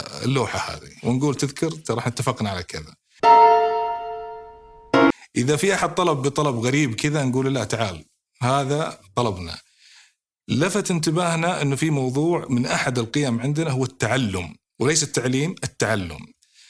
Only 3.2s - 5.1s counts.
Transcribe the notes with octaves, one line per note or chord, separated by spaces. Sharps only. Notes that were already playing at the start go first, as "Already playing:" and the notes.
A4 F5 A#5
C#4 E4 F4 A#4 C5